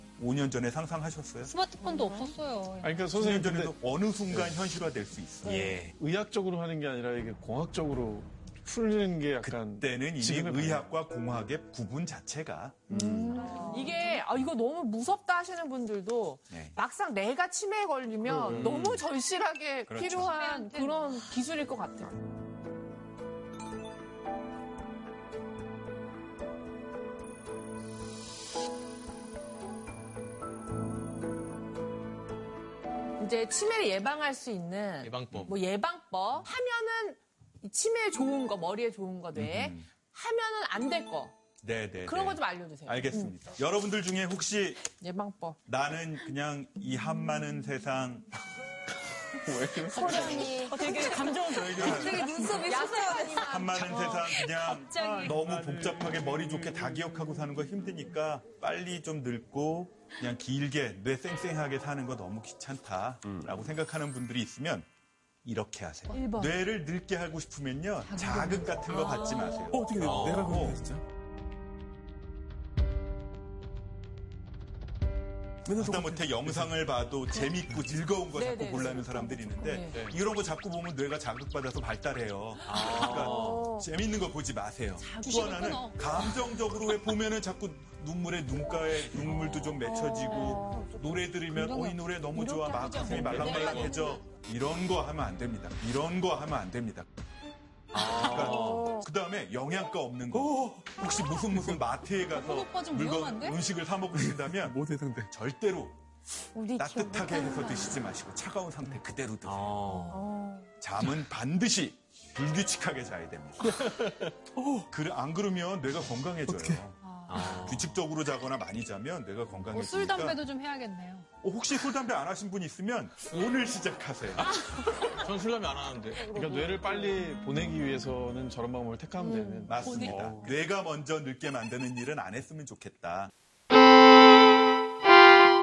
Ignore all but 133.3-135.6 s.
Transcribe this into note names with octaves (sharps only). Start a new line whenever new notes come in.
C4 A4 B5
F4 G4 B5 C6